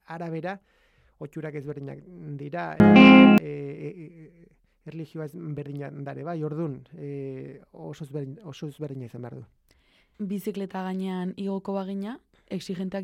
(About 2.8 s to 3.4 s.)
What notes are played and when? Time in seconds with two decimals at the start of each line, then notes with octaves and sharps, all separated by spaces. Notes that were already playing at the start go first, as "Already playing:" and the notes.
Already playing: G#2 F3 G#3
2.96 C4